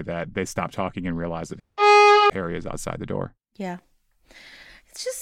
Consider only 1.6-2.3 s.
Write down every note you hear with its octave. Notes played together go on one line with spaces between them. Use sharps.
G#4